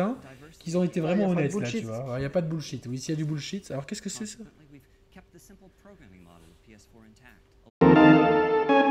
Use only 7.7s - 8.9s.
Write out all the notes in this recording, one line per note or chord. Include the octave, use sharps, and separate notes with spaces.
D#2 F3 C4 A4 A#4
D#4 F5 A5
A4
C#4 G#5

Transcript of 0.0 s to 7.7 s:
1 qu'ils ont été vraiment honnêtes là, tu vois. Il n'y a pas de bullshit. Oui, s'il y a du bullshit. Alors qu'est-ce que c'est ça?